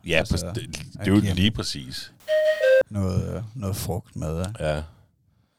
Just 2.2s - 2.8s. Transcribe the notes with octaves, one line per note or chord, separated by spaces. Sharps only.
D#5
D#5
C5